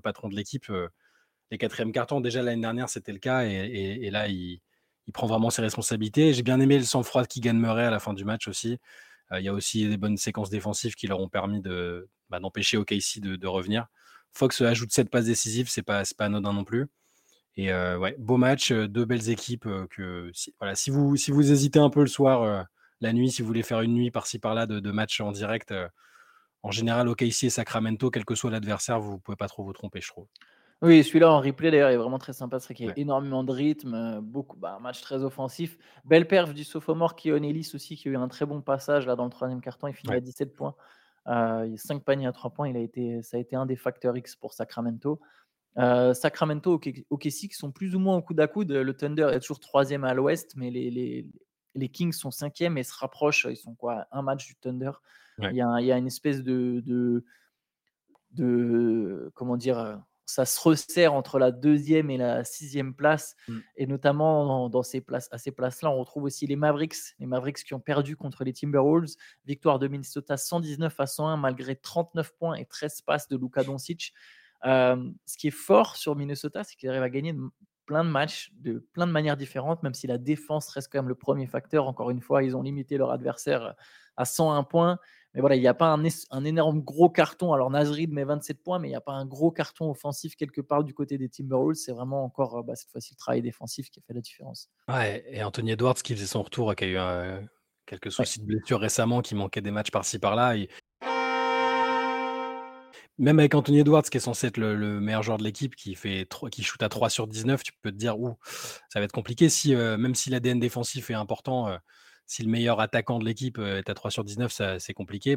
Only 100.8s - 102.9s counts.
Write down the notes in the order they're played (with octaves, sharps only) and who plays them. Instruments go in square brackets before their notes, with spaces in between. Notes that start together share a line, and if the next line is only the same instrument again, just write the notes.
[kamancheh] C4 A#4